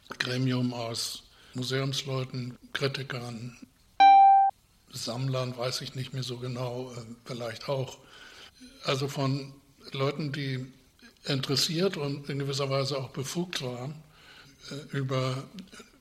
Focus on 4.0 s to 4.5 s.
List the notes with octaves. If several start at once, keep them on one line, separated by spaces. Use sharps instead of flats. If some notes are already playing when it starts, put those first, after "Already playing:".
Already playing: G5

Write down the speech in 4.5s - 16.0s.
Sammlern, weiß ich nicht mehr so genau, äh, vielleicht auch. Also von Leuten, die interessiert und in gewisser Weise auch befugt waren, äh, über